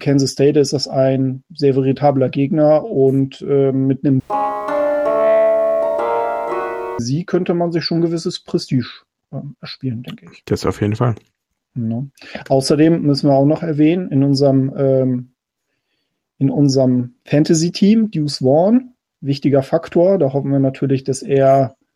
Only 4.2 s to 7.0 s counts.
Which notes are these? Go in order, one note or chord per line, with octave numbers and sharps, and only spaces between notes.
G#3 C#4
D4 F5
A3
A#5
G#3 A#3 E5 F5
F#4 D#5 E5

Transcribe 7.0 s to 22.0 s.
Sieg könnte man sich schon gewisses Prestige äh, erspielen, denke ich. Das auf jeden Fall. Ja. Außerdem müssen wir auch noch erwähnen, in unserem, ähm, in unserem Fantasy-Team, Deuce Vaughn, wichtiger Faktor. Da hoffen wir natürlich, dass er